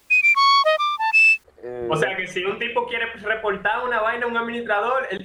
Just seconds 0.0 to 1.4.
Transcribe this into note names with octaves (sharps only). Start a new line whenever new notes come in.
D#7
D7
C#6
D#5
D6
A5
E7